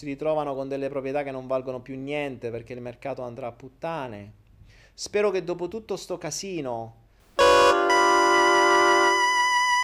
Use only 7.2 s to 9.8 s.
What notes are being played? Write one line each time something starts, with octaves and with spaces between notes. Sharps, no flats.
D4 F4 G4 B4 C#5
B5